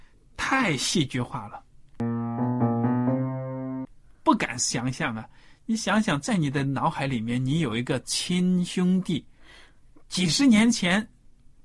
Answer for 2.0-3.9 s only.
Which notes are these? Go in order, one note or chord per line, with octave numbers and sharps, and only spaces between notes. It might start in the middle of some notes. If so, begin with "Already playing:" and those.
Already playing: A#2
B2
A#2
B2
C3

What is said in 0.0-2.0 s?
太戏剧化了，